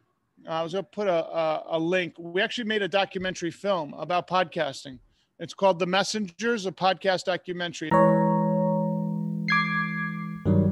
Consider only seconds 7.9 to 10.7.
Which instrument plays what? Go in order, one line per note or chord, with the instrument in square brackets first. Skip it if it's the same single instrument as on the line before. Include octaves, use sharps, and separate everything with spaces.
[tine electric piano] E3 G#3 [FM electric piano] C#5 A#5
[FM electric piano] D6 G#6 C7
[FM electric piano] G2 [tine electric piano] D#3 F#3 G3